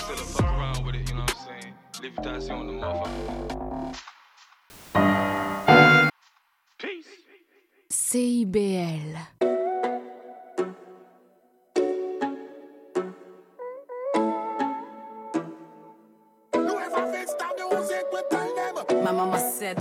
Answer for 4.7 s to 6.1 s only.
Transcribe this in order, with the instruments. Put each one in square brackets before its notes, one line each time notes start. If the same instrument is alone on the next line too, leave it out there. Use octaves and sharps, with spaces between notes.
[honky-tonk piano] A1 G2 [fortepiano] D#5
[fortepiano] D3 B3 F#4 [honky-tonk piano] D#3 A#3 B4 [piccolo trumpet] F5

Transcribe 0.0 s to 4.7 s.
still fuck around with it, you know what I'm saying? Lévitation the motherfucker.